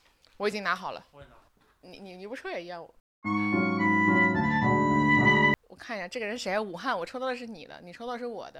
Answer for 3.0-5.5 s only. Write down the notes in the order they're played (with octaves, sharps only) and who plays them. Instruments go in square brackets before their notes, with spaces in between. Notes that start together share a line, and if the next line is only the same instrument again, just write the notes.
[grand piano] G#2 [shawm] C#6
[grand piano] F#3 C#4 F4
[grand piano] G#2 [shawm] B5
[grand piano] F#3 C#4 F4
[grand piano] D2 [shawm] A5
[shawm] B5
A5
[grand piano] D3 G#3 D4 F#4 [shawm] B5
[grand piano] D2
D3 G#3 D4 F#4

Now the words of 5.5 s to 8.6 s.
我看一下，这个人谁？武汉，我抽到的是你的，你抽到的是我的。